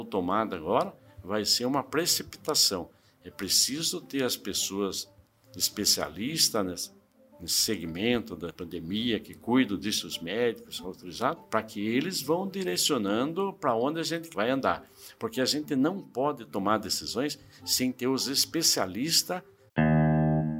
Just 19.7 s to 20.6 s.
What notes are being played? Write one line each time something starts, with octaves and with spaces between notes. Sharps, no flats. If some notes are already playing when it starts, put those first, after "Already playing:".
D#2